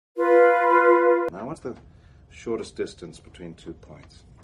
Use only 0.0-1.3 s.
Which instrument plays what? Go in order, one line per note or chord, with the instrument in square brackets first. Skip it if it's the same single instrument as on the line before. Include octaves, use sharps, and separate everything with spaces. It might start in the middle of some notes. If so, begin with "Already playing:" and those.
[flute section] F4 B4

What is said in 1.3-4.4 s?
Now, what's the shortest distance between two points?